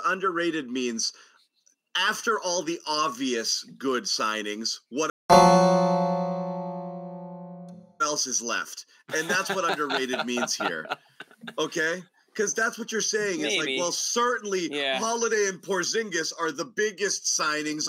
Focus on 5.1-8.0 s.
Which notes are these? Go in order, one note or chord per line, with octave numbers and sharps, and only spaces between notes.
F3 F#3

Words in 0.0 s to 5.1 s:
underrated means after all the obvious good signings, what